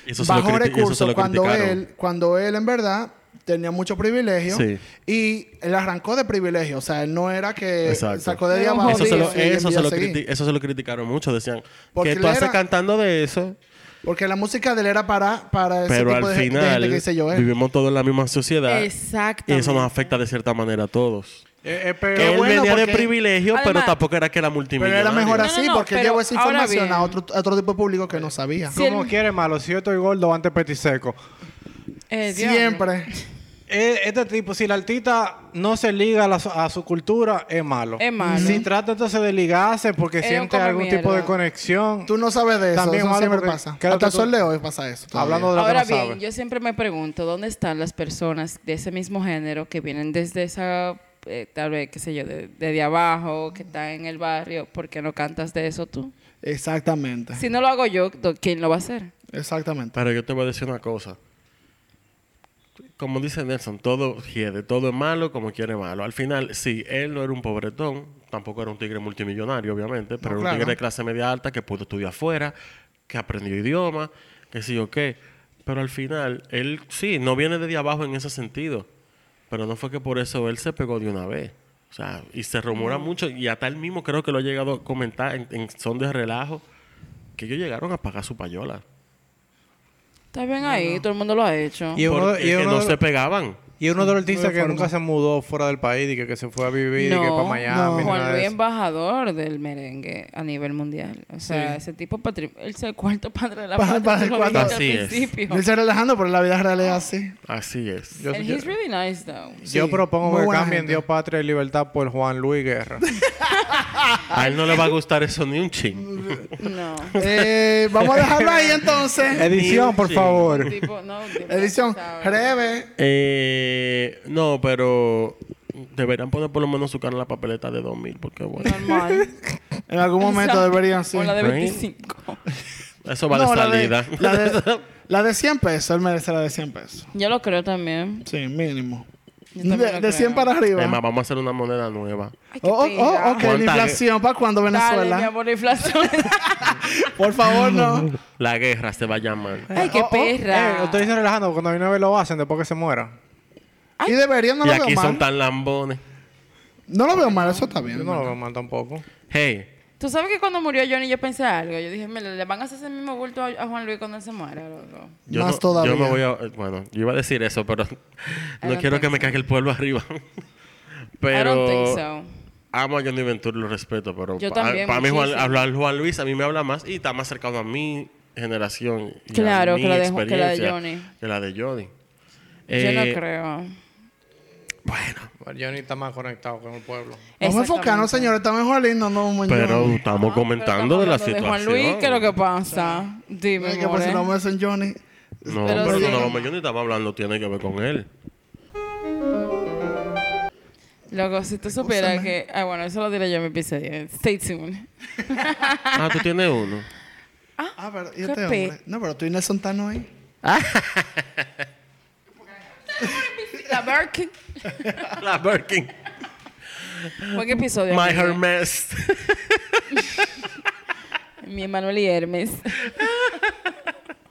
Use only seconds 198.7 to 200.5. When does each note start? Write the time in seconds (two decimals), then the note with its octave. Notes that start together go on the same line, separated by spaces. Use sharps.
198.75 G#4
199.03 D#4
199.20 C#4
199.33 G#3
199.51 G4
199.66 E3
199.80 F3
199.96 D5
200.16 G5
200.33 G4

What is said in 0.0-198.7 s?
bajos recursos, cuando él, cuando él en verdad tenía mucho privilegio Sí. y él arrancó de privilegio, o sea, él no era que Exacto. sacó de diabajo Eso se, lo, eso, se lo criti- eso se lo criticaron mucho. Decían Porque que tú haces era- cantando de eso, Porque la música de él era para, para ese pero tipo al de, de final gente que dice yo. eh. vivimos todos en la misma sociedad. Y Exactamente. eso nos afecta de cierta manera a todos. Eh, eh, pero- él bueno, venía de privilegio, pero tampoco era que era Pero multimillonario. era mejor No, no, así no, porque él pero llevó esa información a otro, a otro tipo de público que no sabía. Sí. ¿Cómo él- quiere malo? Si yo estoy gordo, antes petiseco. Eh. Siempre. Este tipo, si el artista no se liga a, la su- a su cultura, es malo. Es malo. Si trata entonces de ligarse porque siente algún mierda. tipo de conexión. Tú no sabes de eso. También eso malo siempre porque pasa. creo Hasta que el sol de hoy pasa eso. todavía. Hablando de lo Ahora que no bien, sabe. yo siempre me pregunto, ¿dónde están las personas de ese mismo género que vienen desde esa, eh, tal vez, qué sé yo, de, de, de abajo, que están en el barrio? ¿Por qué no cantas de eso tú? Exactamente. Si no lo hago yo, ¿quién lo va a hacer? Exactamente. Pero yo te voy a decir una cosa. Como dice Nelson, todo hiede, todo es malo como quiere malo. Al final, sí, él no era un pobretón, tampoco era un tigre multimillonario, obviamente, pero No, era un tigre de clase media alta que pudo estudiar afuera, que aprendió idioma, que sí o qué. Pero al final, él sí, no viene de abajo en ese sentido. Pero no fue que por eso él se pegó de una vez. O sea, y se rumora mucho, y hasta él mismo creo que lo ha llegado a comentar en, en son de relajo, que ellos llegaron a pagar su payola. Está bien ahí, todo el mundo lo ha hecho. Y uno, Porque y que uno no de- se pegaban. y uno de los artistas que nunca se mudó fuera del país y que, que se fue a vivir y que para Miami. Juan nada de Luis eso. embajador del merengue a nivel mundial. O sea, Sí. ese tipo patri- él es el cuarto padre de la Pa- patria. pa- tú lo cuarto. dijiste al Así es. principio. Yo estoy relajando, pero la vida real es así. Así es. Yo, And yo- he's really nice though. yo Sí, propongo muy que buena cambien gente. Dios, Patria y Libertad por Juan Luis Guerra. A él no le va a gustar eso ni un ching. No. Eh, vamos a dejarlo ahí entonces. Edición, por favor. tipo, no, tipo, Edición. ¿sabes? Breve. Eh, no, pero deberían poner por lo menos su cara en la papeleta de 2000, porque bueno, Normal. En algún momento Exacto. deberían, sí. O la de Right. 25. eso va No, de la salida. La de, la de 100 pesos. Él merece la de 100 pesos. Yo lo creo también. Sí, mínimo. De, de 100 creo. para arriba. Además, vamos a hacer una moneda nueva. Ay, Oh, oh, oh, ok, la ¿Cuánta- inflación. ¿Para cuándo Dale, mi Venezuela? amor, la inflación. Por favor, no. La guerra se va a llamar. Ay, qué Oh, oh, perra. Eh, ustedes relajando cuando una vez lo hacen después que se muera. Y deberían, no y lo aquí veo son mal. tan lambones. No lo veo mal, eso está bien. Yo no lo veo mal tampoco. Hey, Tú sabes que cuando murió Johnny yo pensé algo. Yo dije, mira, le van a hacer ese mismo bulto a, a Juan Luis cuando él se muera, loco. yo, Más no, todavía. yo me voy a... eh, Bueno, yo iba a decir eso, pero no quiero que me caiga el pueblo arriba. I don't pero think so. amo a Johnny Ventura y lo respeto, pero Yo pa- también, para mí Juan, hablar Juan Luis a mí me habla más y está más cercano a mi generación. y a Claro, mi que la de que la de Johnny. Que la de Johnny. yo Eh, no creo. Bueno, Johnny está más conectado con el pueblo. Vamos a enfocarnos, señores. Está mejor lindo, no, pero estamos comentando de la Ah, Pero estamos situación. de Juan Luis, ¿qué es lo que pasa? Dime, si more. no me Johnny. No, Pero pero, sí. no, no, Johnny estaba hablando, tiene que ver con él.